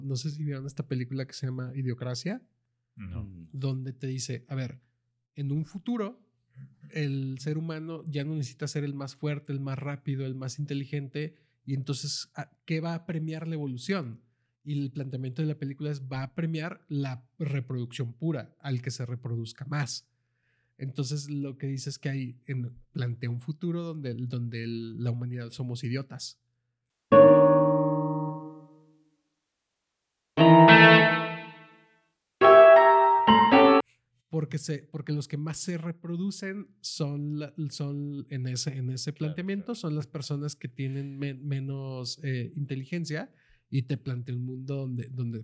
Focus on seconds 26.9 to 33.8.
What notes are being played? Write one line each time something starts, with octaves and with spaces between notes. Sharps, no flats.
D#3 D4 C#5
D#3 E3 A#5
A3
G4 A#4 C#5 E5 G5 G#5
A#5
A3 A#5 C6 F#7
C#4 F#4 G4 A4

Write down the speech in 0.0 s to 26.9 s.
no sé si vieron esta película que se llama Idiocracia, no. Donde te dice, a ver, en un futuro el ser humano ya no necesita ser el más fuerte, el más rápido, el más inteligente, y entonces, ¿qué va a premiar la evolución? Y el planteamiento de la película es, va a premiar la reproducción pura, al que se reproduzca más. Entonces lo que dice es que hay, en, plantea un futuro donde, donde la humanidad somos idiotas.